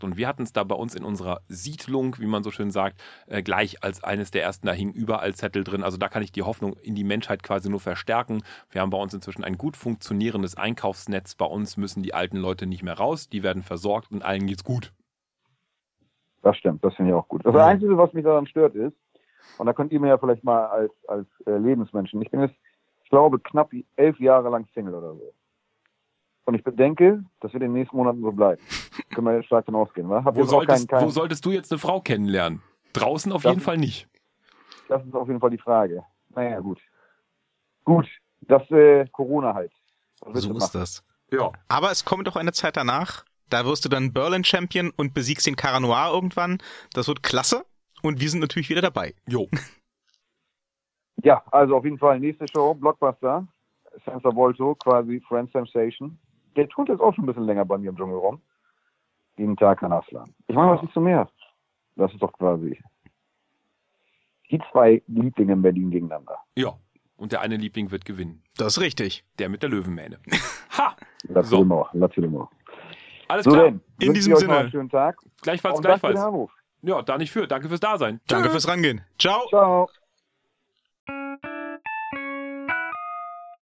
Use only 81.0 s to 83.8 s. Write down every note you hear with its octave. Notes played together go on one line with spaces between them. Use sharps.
C#4
D4 E4
A5
C#4 C#5
E4 F#5 G5 F#6
F5 D#6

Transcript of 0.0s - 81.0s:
Und wir hatten es da bei uns in unserer Siedlung, wie man so schön sagt, äh, gleich als eines der ersten. Da hingen überall Zettel drin. Also da kann ich die Hoffnung in die Menschheit quasi nur verstärken. Wir haben bei uns inzwischen ein gut funktionierendes Einkaufsnetz. Bei uns müssen die alten Leute nicht mehr raus. Die werden versorgt und allen geht's gut. Das stimmt, das finde ich auch gut. Das Ja. Einzige, was mich daran stört, ist, und da könnt ihr mir ja vielleicht mal als, als äh, Lebensmenschen, ich bin jetzt, ich glaube, knapp elf Jahre lang Single oder so. Und ich bedenke, das wird in den nächsten Monaten so bleiben. Können wir jetzt stark davon ausgehen, wa? Wo solltest, keinen, keinen, wo solltest du jetzt eine Frau kennenlernen? Draußen auf Das- jeden Fall nicht. das ist auf jeden Fall die Frage. Naja, gut. Gut, das äh, Corona halt. So ist machen? das. Ja. Aber es kommt doch eine Zeit danach. Da wirst du dann Berlin Champion und besiegst den Cara Noir irgendwann. Das wird klasse. Und wir sind natürlich wieder dabei. Jo. Ja, also auf jeden Fall nächste Show, Blockbuster. Sensor Volto, quasi Friend Sensation. Der tut jetzt auch schon ein bisschen länger bei mir im Dschungel rum. Jeden Tag kann Aslan. Ich meine, was ist zu mehr? Das ist doch quasi die zwei Lieblinge in Berlin gegeneinander. Ja. Und der eine Liebling wird gewinnen. Das ist richtig. Der mit der Löwenmähne. ha! Lass So. Lass mal. Alles So klar. denn, In diesem ich Sinne. einen schönen Tag. Gleichfalls, Und gleichfalls. Ja, da nicht für. Danke fürs Dasein. Danke Tschö. fürs Rangehen. Ciao. Ciao.